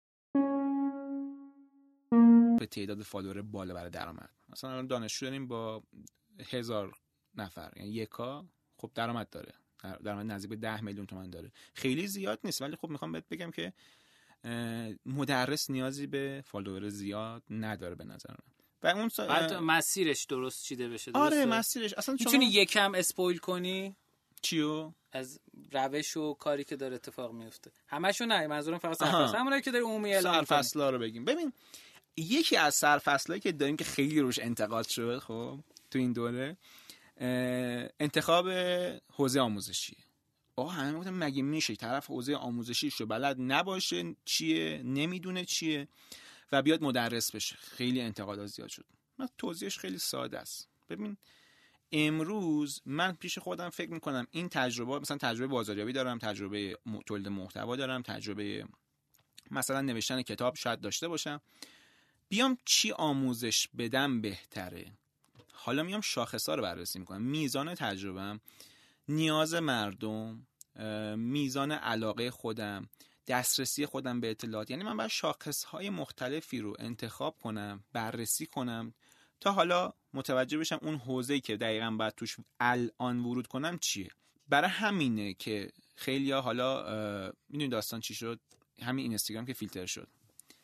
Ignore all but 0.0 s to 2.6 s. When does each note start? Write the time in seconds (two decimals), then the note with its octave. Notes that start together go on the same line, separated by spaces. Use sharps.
0.35 C#4
2.12 A#3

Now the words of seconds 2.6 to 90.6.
به تعداد follower بالا برای درآمد. مثلا الان دانشجو داریم با هزار نفر یعنی یک کا خب درآمد داره. درآمد نزدیک به ده میلیون تومن داره. خیلی زیاد نیست ولی خب می‌خوام بهت بگم که مدرس نیازی به follower زیاد نداره به نظر من. و اون سا... مسیرش درست چیده بشه آره مسیرش. اصلا شما... می‌تونی یکم spoil کنی؟ چیو؟ از روش و کاری که داره اتفاق میفته. همشون نه منظورم فقط سرفصل. همونایی که داره عمومی اعلام سرفصلا رو بگیم. ببین یکی از سرفصلایی که داریم که خیلی روش انتقاد شد خب تو این دوره انتخاب حوزه آموزشی. آقا همه گفتن مگه میشه؟ طرف حوزه آموزشی رو بلد نباشه چیه؟ نمی‌دونه چیه؟ و بیاد مدرس بشه. خیلی انتقادات زیاد شد. من توضیحش خیلی ساده است. ببین امروز من پیش خودم فکر می‌کنم این تجربه مثلا تجربه بازاریابی دارم تجربه تولید محتوا دارم تجربه مثلا نوشتن کتاب شاید داشته باشم. بیام چی آموزش بدم بهتره؟ حالا میام شاخصا رو بررسی می‌کنم. میزان تجربهم نیاز مردم میزان علاقه خودم دسترسی خودم به اطلاعات. یعنی من باید شاخص های مختلفی رو انتخاب کنم بررسی کنم تا حالا متوجه بشم اون حوزه‌ای که دقیقا باید توش الان ورود کنم چیه. برای همینه که خیلی حالا می‌دونی داستان چی شد؟ همین اینستاگرام که فیلتر شد.